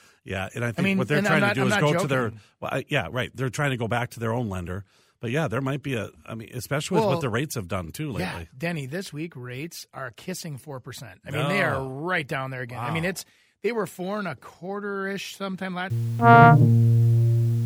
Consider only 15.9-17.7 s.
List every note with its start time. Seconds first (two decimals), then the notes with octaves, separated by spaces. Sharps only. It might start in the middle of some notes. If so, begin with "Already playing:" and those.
Already playing: A#2
16.22 B2 A#3
16.32 D3
16.42 D#3
16.52 D3
16.61 A#2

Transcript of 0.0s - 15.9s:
yeah, and I think mean, what they're trying not- to do I'm is go to their. Well, I, yeah, right. They're trying to go back to their own lender, but yeah, there might be a. I mean, especially with what the rates have done too lately. Yeah, Denny, this week rates are kissing four percent. I mean, they are right down there again. I mean, it's they were four and a quarter ish sometime last.